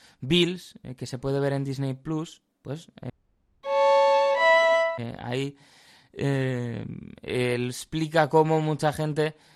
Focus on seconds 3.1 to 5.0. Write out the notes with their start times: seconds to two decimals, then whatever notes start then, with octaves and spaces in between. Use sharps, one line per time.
3.66 C#5 A5
4.37 E5 B5